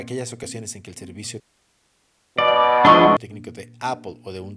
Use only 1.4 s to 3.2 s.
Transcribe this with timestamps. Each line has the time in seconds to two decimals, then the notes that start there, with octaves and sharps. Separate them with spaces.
2.38 B2 D5
2.85 F3 G#3 D4 E4 D#5 C#6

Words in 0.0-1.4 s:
aquellas ocasiones en que el servicio